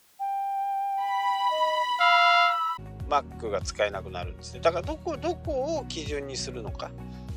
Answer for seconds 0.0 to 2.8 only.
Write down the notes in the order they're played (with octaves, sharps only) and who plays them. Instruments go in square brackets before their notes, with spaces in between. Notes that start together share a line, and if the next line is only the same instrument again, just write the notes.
[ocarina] G5
[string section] B5
[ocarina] D#5
[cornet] F5 [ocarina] E6